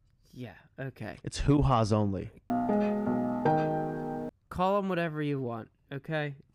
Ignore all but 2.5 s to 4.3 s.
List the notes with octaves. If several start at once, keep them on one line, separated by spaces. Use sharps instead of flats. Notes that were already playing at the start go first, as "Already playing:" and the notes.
Already playing: B1 F5
G#3
B1
D#3 G5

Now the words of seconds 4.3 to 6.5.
Call them whatever you want, okay?